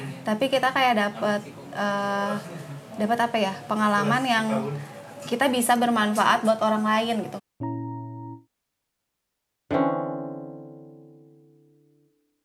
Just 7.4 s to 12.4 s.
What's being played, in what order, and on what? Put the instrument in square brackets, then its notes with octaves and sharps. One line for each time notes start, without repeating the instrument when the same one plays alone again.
[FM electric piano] A#2 C#4 E4 A#5
[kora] D3 E3 C4 C#4